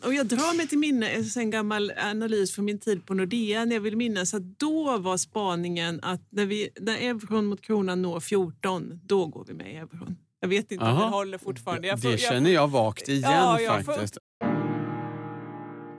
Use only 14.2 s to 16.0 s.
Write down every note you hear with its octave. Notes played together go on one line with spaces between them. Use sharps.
A#2 D3 D#3 G3 G#3 A#3